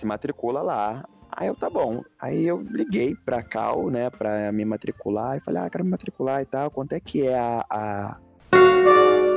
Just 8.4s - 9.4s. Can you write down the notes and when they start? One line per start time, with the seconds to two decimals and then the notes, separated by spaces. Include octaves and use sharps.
8.53 F#4 F5
8.86 G#2 D5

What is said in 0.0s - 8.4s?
matricula lá. Aí eu, tá bom. Aí eu liguei pra Cal, né, pra me matricular e falei, ah, quero me matricular e tal, quanto é que é a, a